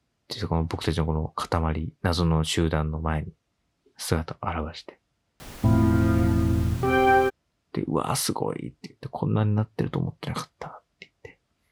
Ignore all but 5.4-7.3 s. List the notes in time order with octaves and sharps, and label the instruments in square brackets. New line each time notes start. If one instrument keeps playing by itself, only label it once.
[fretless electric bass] E1 A2 [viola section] F3 [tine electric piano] C4 E4
[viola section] C4 G5 [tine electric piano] G4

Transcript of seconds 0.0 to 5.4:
で、この僕たちのこの塊、謎の集団の前に姿を現して、